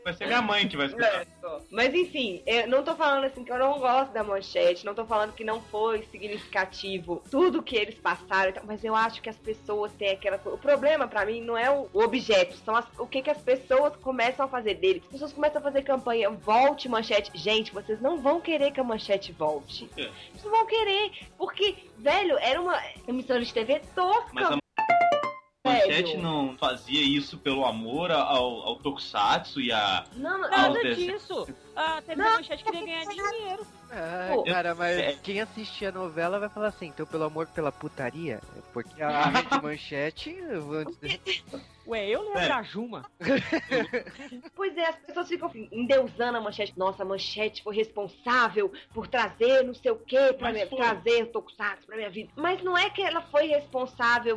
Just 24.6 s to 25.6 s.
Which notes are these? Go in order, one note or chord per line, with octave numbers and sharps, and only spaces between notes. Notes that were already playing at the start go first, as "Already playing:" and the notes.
A5
F5
F5
D5
C6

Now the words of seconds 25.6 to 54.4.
manchete não fazia isso pelo amor ao, ao Tokusatsu e a. Não, Nada Deus. disso. A TV Não. Manchete queria ganhar dinheiro. Ah, Pô, cara, mas é- quem assiste a novela vai falar assim, então pelo amor pela putaria, é porque a rede manchete. eu vou dizer- Ué, eu lembro É. da Juma. Pois é, as pessoas ficam assim, endeusando a manchete. Nossa, a manchete foi responsável por trazer não sei o que pra minha, trazer Tokusatsu pra minha vida. Mas não é que ela foi responsável.